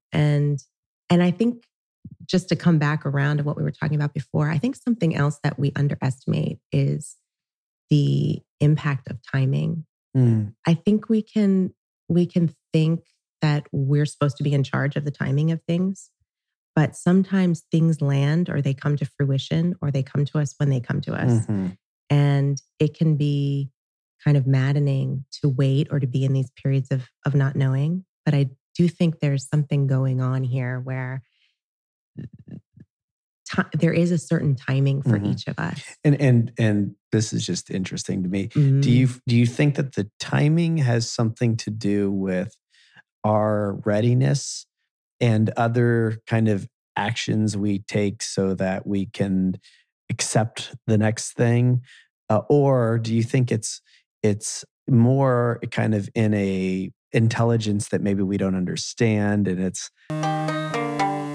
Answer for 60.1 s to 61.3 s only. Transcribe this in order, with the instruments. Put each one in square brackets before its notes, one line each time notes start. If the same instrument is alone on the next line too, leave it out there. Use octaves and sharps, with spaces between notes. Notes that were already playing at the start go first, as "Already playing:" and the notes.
Already playing: [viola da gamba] D#3
[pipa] G4
D#4
[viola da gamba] D3 [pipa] A#3
[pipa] G3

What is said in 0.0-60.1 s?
And and I think just to come back around to what we were talking about before, I think something else that we underestimate is the impact of timing Mm, I think we can we can think that we're supposed to be in charge of the timing of things, but sometimes things land or they come to fruition or they come to us when they come to us. mhm. And it can be kind of maddening to wait or to be in these periods of of not knowing, but I do think there's something going on here where ti there is a certain timing for Mhm. each of us. And and and this is just interesting to me. Do Mm. you do you think that the timing has something to do with our readiness and other kind of actions we take so that we can accept the next thing, uh, or do you think it's it's more kind of in a intelligence that maybe we don't understand and it's